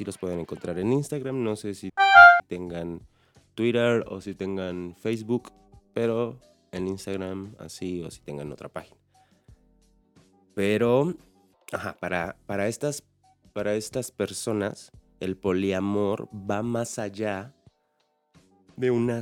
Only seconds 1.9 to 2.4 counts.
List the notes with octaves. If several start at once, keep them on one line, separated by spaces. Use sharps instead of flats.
G5
F5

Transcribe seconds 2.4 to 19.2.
tengan Twitter o si tengan Facebook, pero en Instagram así o si tengan otra página. Pero, ajá, para, para estas para estas personas el poliamor va más allá de una